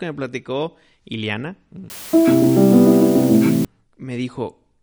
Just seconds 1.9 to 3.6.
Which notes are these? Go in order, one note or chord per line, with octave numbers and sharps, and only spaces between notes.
E4
C3
C3
G3
B3
E4
E4
C3
A2
E3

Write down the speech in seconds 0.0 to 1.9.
que me platicó Iliana.